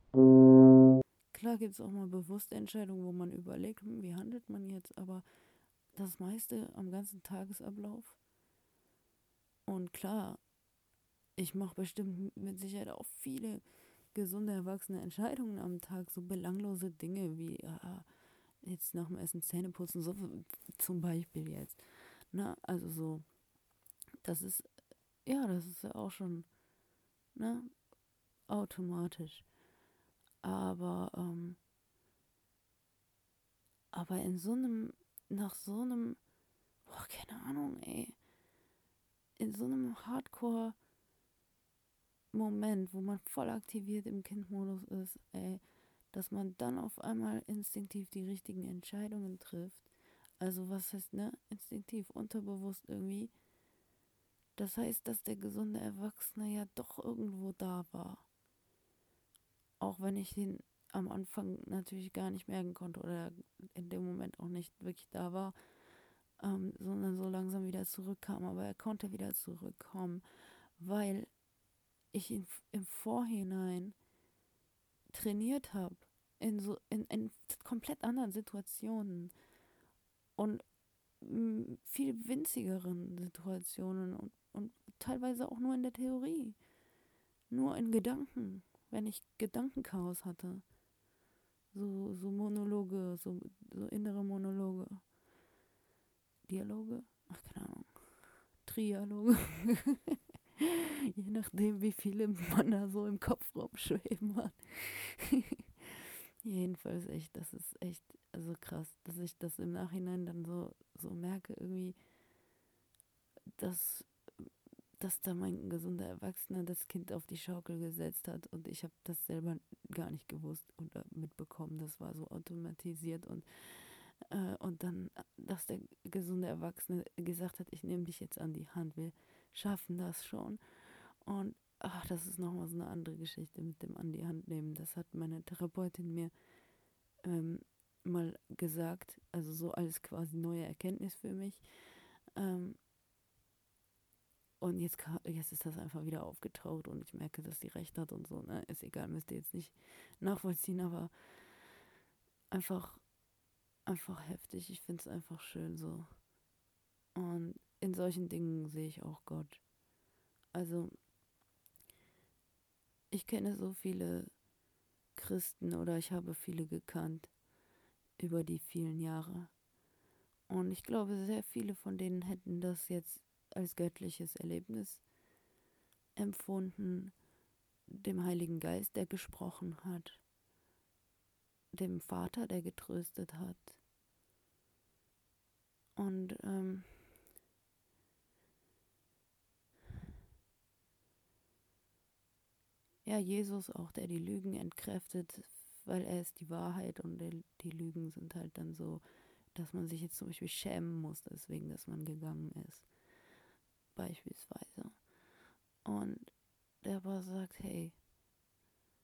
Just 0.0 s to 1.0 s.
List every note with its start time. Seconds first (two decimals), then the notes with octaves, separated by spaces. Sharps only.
0.16 C3